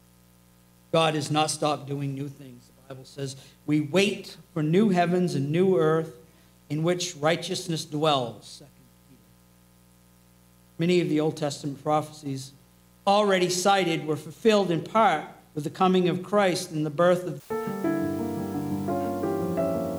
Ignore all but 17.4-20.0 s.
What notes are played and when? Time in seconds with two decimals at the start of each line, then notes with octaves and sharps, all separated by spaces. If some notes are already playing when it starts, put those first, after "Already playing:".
17.50 A#3 A4
17.67 G3
17.84 D3 E4
18.01 G2
18.19 A#3
18.37 G3
18.53 D3
18.71 G2
18.88 C#4 F4
19.05 A#3
19.23 E3 G4
19.40 F2
19.57 C#4 E5
19.74 A#3